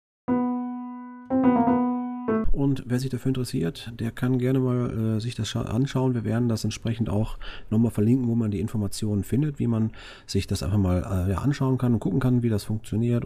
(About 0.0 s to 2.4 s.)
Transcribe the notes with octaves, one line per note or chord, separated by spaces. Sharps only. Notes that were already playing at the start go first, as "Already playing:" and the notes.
B3
C4
B3
A#3
B3
A3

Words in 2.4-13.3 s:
Und wer sich dafür interessiert, der kann gerne mal äh, sich das anschauen. Wir werden das entsprechend auch nochmal verlinken, wo man die Informationen findet, wie man sich das einfach mal äh, ja, anschauen kann und gucken kann, wie das funktioniert.